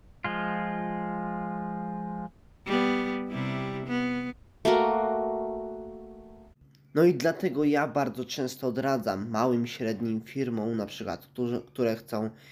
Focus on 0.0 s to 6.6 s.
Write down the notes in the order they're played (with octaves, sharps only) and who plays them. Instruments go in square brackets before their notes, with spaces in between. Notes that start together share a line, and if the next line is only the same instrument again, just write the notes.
[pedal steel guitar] F3 G#3 F4
[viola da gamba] G3 B3
C3 G3 E4
B3
[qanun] A3 A#3 F#4 A#4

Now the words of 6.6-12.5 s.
No i dlatego ja bardzo często odradzam małym, średnim firmom, na przykład, którzy, które chcą